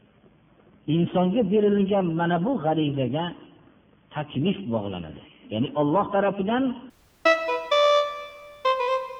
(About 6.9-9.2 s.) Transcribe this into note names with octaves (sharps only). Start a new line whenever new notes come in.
E5
B4
D5
C5
B4
C5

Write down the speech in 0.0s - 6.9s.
insonga berilgan mana bu g'arizaga taklif bog'lanadi. Ya'ni Alloh tarafidan